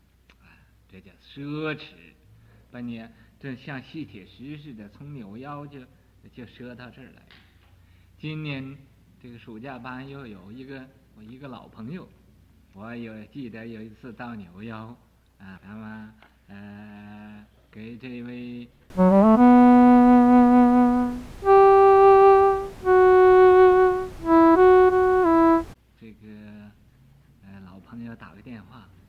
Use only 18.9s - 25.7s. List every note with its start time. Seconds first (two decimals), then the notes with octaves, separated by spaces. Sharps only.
18.98 F#3
19.11 G3
19.24 A3
19.37 B3
21.45 G4
22.84 F#4
24.22 E4
24.57 F#4
24.91 F#4
25.25 E4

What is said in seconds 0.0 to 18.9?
啊，这叫奢侈，把你这像吸铁石似的，从扭腰就就摄到这儿来，今年。这个暑假班又有一个我一个老朋友，我有记得有一次到扭腰啊，他们呃给这位